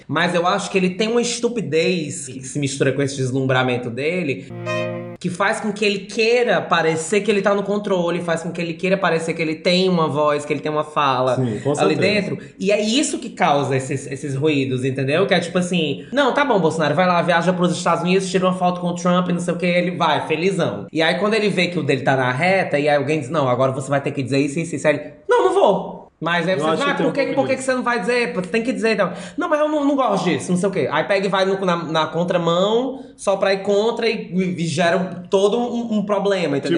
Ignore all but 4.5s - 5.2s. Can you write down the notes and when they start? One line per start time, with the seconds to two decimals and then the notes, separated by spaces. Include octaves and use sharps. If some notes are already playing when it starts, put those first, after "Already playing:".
Already playing: A#2 F3
4.67 C5 D#5